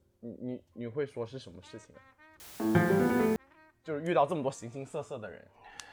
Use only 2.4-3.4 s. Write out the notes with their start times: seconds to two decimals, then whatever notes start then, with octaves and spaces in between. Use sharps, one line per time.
2.60 A2
2.75 F3
2.90 G3
2.99 B3
3.10 B3
3.20 A3